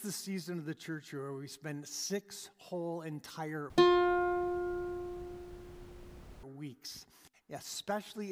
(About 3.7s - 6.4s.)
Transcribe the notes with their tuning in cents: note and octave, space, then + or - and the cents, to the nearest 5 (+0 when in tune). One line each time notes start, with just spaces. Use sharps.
F4 +25